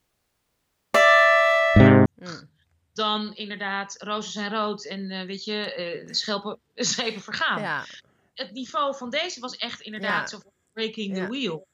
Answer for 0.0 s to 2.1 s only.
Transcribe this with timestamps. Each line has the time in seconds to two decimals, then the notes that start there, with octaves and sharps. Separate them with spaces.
0.94 D5 E5
1.76 G#2 C3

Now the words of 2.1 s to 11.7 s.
Mm. Dan inderdaad, rozen zijn rood en eh, weet je, eh schelpen schepen vergaan. Ja. Het niveau van deze was echt inderdaad Ja. zo van breaking Ja. the wheel.